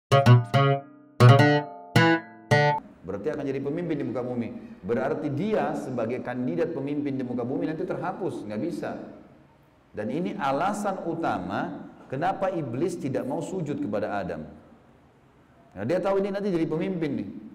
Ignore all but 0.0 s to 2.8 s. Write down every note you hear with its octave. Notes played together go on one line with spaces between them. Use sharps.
C#3
B2
C#3
B2
C#3
D3
E3
D3